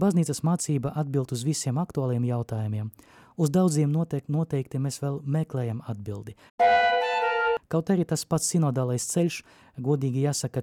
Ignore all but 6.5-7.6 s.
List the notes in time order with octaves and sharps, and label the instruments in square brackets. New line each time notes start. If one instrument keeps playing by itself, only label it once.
[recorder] B4 [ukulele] F5 G5
[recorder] A5
A#4